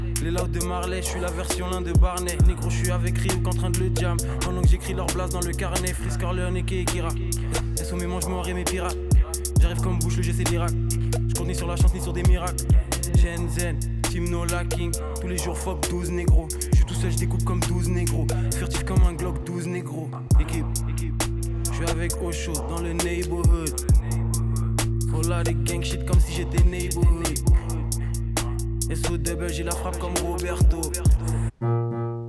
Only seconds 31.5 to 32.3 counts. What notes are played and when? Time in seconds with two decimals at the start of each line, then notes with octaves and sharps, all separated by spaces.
31.62 A#2
31.91 A#2